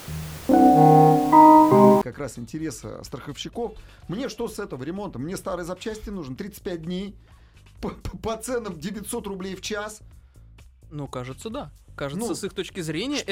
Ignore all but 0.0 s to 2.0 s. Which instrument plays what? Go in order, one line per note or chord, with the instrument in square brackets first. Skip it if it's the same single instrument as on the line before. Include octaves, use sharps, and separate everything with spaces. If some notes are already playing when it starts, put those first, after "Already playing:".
[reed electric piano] D#2
[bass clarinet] C2 [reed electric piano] C4 D4 F#5
[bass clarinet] D#3
[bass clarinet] D#4 [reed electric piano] B5
[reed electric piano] C3 G4 C6 [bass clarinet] G#3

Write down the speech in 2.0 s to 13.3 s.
как раз интересы страховщиков. Мне что с этого ремонта? Мне старые запчасти нужен 35 дней по, по- по ценам 900 рублей в час. Ну, кажется, да. Кажется, Ну, с их точки зрения что?